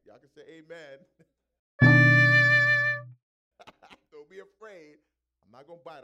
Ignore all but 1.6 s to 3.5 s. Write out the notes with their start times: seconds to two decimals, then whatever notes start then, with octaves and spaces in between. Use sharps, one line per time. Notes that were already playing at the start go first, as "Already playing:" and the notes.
1.82 B2 D#3 D4 D5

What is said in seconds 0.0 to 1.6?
Y'all can say amen.